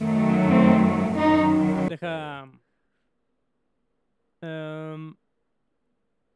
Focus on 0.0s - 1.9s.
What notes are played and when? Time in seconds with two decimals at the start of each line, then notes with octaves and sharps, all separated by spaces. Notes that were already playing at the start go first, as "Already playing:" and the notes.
Already playing: F#2 D#3 F#3 A3
0.50 C4
1.16 F#2 D#3 F#3 D#4